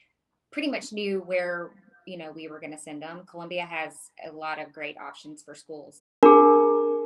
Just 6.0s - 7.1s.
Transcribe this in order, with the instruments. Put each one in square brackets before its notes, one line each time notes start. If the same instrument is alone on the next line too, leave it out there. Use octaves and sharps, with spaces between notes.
[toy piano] D4 G#4 [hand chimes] A#4